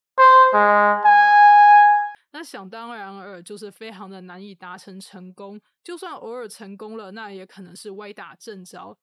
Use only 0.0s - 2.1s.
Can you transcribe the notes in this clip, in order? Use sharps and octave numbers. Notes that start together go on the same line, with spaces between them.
C5
G#3
G#5